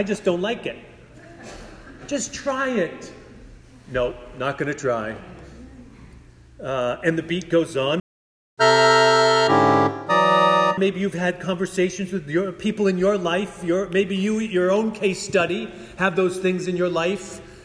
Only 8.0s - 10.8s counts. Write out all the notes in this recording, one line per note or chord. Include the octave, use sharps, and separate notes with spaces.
C3 A4 E5 A#5 F6 G6
G#2 D3 C#4 E4 G4
E3 F#3 D5 A#5 D#6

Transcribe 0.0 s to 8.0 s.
I just don't like it. Just try it. No, not going to try. Uh, and the beat goes on.